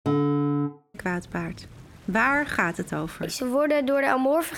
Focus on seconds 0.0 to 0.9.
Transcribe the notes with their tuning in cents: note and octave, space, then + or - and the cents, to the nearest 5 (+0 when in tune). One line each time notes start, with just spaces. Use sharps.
D3 -25